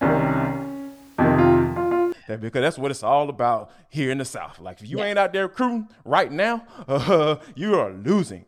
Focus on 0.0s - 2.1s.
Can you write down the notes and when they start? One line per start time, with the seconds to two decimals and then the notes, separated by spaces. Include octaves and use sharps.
0.01 C2 C3 D#3 C#4
1.18 F2 C3 D#3 D#4
1.38 F4
1.76 F4
1.91 F4